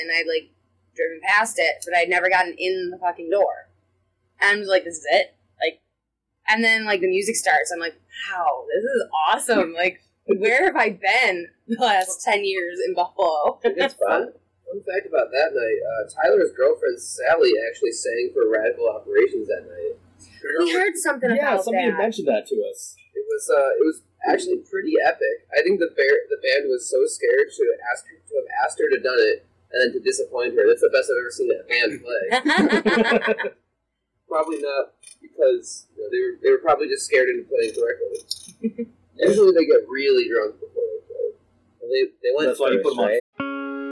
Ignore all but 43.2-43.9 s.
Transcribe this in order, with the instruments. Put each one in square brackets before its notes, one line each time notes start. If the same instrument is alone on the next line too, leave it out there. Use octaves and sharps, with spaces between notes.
[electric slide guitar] C#4 [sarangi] G#4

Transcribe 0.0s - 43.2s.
and I'd like driven past it, but I'd never gotten in the fucking door. And I was like, "This is it!" Like, and then like the music starts. I'm like, "Wow, this is awesome!" Like, where have I been the last ten years in Buffalo? It's fun. Fun fact about that night: uh, Tyler's girlfriend Sally actually sang for Radical Operations that night. we heard something Yeah, about somebody had that. mentioned that to us. It was uh, it was actually pretty epic. I think the bear, the band was so scared to ask to have asked her to done it and then to disappoint her. That's the best I've ever seen that band play. probably not because you know, they were they were probably just scared into playing correctly. Usually they get really drunk before they play. Well, they they went That's why you put them right?